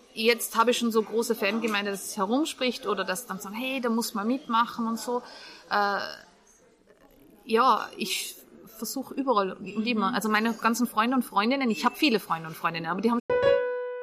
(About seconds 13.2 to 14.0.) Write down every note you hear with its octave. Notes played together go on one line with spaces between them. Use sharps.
B4
C#5
B4